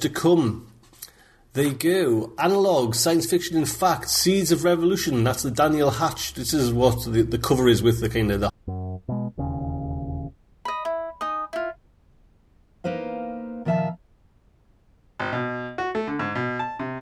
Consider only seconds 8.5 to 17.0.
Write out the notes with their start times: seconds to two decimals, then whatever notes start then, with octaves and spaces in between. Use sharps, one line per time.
8.67 F#2
9.09 B2 G#3
9.38 E1 D#2 C#3
10.65 D#5 B5
10.85 E4
11.21 D#4 G#5 D#6
11.53 E4 F4
12.84 A#3 D#4 B4 C5 F5
13.65 A#2 D#3 F3 E5 F5 A5
15.20 G#1
15.33 B2
15.78 F#4
15.95 A3
16.07 D3
16.19 G#2
16.35 B2
16.59 A5
16.79 C3